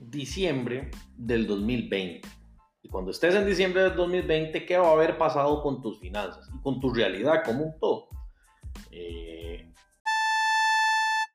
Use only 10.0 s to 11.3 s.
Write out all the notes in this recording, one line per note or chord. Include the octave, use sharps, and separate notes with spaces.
A5